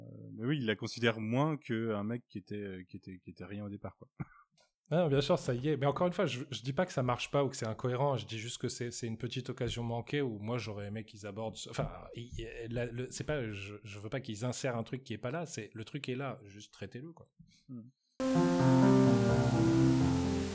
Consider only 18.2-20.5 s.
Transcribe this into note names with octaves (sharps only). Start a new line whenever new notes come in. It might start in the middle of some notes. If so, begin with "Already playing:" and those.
Already playing: C4
F3
C3
G3
A#2
C2
E3
C3
F2
G3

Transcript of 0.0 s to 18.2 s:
mais oui il la considère moins que un mec qui était qui était qui était rien au départ quoi Non, bien sûr, ça y est. Mais encore une fois, je, je dis pas que ça marche pas ou que c'est incohérent. Je dis juste que c'est, une petite occasion manquée où moi j'aurais aimé qu'ils abordent. Enfin, c'est pas, je, je veux pas qu'ils insèrent un truc qui est pas là. C'est le truc est là, juste traitez-le quoi. Hmm.